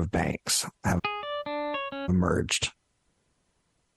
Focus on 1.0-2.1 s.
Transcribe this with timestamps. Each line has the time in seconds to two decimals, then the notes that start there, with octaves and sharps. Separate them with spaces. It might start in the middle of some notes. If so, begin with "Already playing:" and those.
1.05 G#4
1.23 D5
1.46 D4
1.74 C#5
1.92 C#4